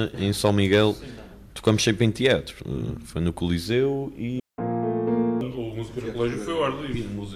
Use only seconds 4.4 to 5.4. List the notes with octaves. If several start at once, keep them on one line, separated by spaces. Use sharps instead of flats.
A#2 F3 A#3
A3
A#3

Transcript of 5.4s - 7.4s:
O música do colégio foi o ar livre.